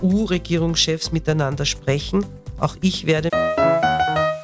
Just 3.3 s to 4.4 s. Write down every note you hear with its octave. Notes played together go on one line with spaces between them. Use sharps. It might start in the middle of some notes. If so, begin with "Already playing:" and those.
E2 D#5
C#3 E3 E5
D#2 F#5
F#5
D#3
D#5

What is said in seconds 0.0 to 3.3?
EU-Regierungschefs miteinander sprechen, auch ich werde